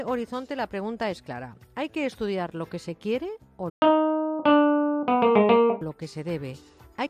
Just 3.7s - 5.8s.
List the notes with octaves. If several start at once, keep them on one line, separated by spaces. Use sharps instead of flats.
D#4
D4
B3
A#3
G#3
A#3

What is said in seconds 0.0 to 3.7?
horizonte la pregunta es clara. ¿Hay que estudiar lo que se quiere o